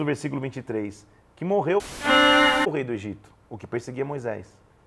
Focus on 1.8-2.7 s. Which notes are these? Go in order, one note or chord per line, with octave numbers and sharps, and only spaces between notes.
C4 D4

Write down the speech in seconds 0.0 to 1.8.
versículo 23, que morreu